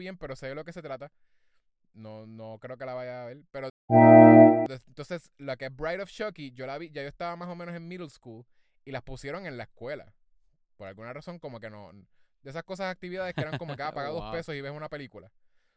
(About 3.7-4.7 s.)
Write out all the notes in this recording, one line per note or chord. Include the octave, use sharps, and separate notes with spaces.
A#2 D#4 E5 G5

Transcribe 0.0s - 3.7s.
bien, pero sé de lo que se trata. No, no creo que la vaya a ver. Pero